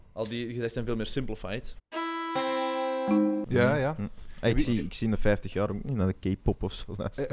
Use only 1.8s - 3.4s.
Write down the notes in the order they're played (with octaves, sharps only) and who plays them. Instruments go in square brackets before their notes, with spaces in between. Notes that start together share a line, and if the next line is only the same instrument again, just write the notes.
[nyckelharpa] E4
[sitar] C4
[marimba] G#3 D#4